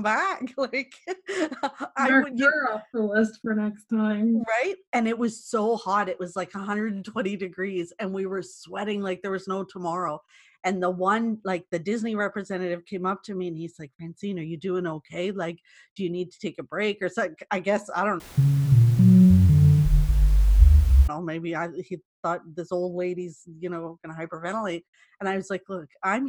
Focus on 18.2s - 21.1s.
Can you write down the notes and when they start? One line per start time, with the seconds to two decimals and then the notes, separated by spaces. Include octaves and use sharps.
18.37 C#3
18.72 A#2
18.99 F#3
19.30 F#2
19.49 D3
19.85 E1
20.08 G1
20.60 D2
20.89 C2